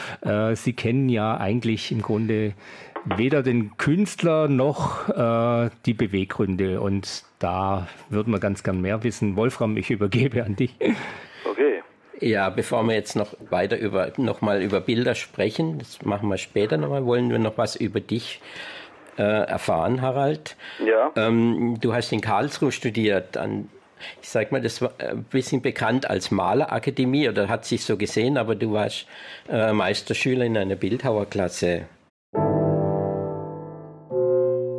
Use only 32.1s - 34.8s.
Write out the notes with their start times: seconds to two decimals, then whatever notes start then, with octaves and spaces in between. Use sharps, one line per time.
32.35 G#1 G2 E4 A4
34.11 B2 C5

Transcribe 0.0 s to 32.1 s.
äh, sie kennen ja eigentlich im Grunde weder den Künstler noch äh, die Beweggründe. Und da würden wir ganz gern mehr wissen. Wolfram, ich übergebe an dich. Okay. Ja, bevor wir jetzt noch weiter über nochmal über Bilder sprechen, das machen wir später nochmal, wollen wir noch was über dich äh, erfahren, Harald. Ja. Ähm, du hast in Karlsruhe studiert, an ich sag mal, das war ein bisschen bekannt als Malerakademie oder hat sich so gesehen, aber du warst äh, Meisterschüler in einer Bildhauerklasse.